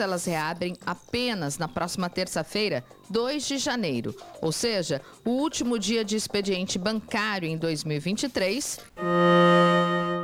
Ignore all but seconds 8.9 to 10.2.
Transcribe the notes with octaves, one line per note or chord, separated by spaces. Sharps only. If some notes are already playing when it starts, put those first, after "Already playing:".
F3 D#5